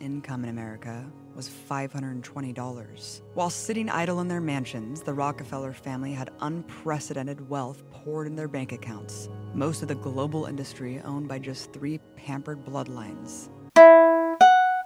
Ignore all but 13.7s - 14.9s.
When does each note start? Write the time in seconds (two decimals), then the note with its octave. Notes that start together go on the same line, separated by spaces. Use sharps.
13.76 E4
14.41 F#5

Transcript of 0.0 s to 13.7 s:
income in America was $520. While sitting idle in their mansions, the Rockefeller family had unprecedented wealth poured in their bank accounts. Most of the global industry owned by just three pampered bloodlines